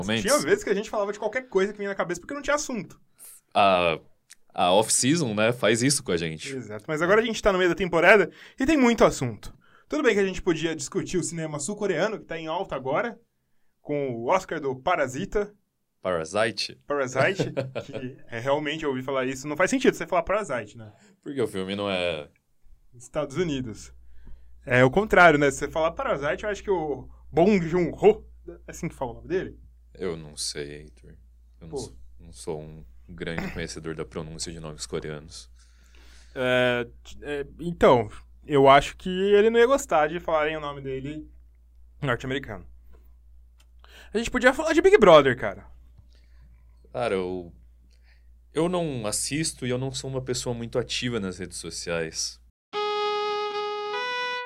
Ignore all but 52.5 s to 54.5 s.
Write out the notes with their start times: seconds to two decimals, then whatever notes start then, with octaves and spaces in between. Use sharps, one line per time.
52.74 G#4
53.53 G#4
53.93 B4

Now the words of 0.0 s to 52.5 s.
momentos. Tinha vezes que a gente falava de qualquer coisa que vinha na cabeça porque não tinha assunto. A, a off-season, né, faz isso com a gente. Exato. Mas agora a gente tá no meio da temporada e tem muito assunto. Tudo bem que a gente podia discutir o cinema sul-coreano, que tá em alta agora, com o Oscar do Parasita, Parasite. Parasite, que é, realmente eu ouvi falar isso. Não faz sentido você falar Parasite, né? Porque o filme não é. Estados Unidos. É o contrário, né? Se você falar Parasite, eu acho que o Bong Joon-ho, é assim que fala o nome dele? Eu não sei, Heitor. Eu não, sou- não sou um grande conhecedor da pronúncia de nomes coreanos. É, é, então, eu acho que ele não ia gostar de falarem o nome dele norte-americano. A gente podia falar de Big Brother, cara. Cara, eu. Eu não assisto e eu não sou uma pessoa muito ativa nas redes sociais.